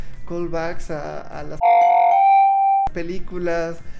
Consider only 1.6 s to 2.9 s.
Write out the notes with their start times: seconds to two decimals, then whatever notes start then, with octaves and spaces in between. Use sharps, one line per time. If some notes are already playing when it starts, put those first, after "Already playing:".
Already playing: F5 F#5 A5 A#5
1.81 F#5
2.11 G5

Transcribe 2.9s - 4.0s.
películas,